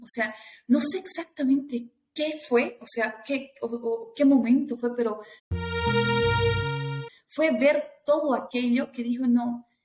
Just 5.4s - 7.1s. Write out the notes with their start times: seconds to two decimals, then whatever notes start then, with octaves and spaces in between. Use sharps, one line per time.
5.51 F2 A#4
5.86 B2 G#3 B3
6.23 B1 G2 A#2
6.62 C#3